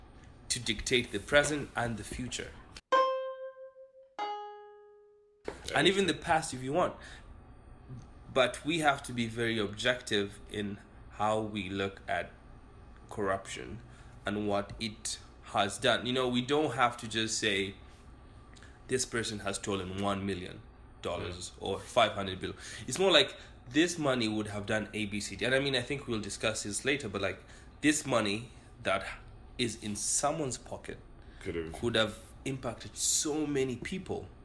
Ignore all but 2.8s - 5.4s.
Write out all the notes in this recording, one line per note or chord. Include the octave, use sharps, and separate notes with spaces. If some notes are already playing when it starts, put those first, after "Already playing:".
C5
G#4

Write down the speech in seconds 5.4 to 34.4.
and even the past if you want. But we have to be very objective in how we look at corruption and what it has done. You know, we don't have to just say this person has stolen one million dollars or five hundred billion. It's more like this money would have done ABCD. And I mean, I think we'll discuss this later, but like this money that is in someone's pocket Could have. could have impacted so many people.